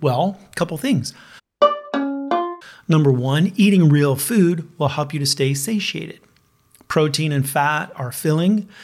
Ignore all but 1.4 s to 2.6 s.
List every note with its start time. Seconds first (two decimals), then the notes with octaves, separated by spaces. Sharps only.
1.62 D5
1.94 C#4
2.31 F4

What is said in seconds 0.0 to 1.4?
Well, a couple things.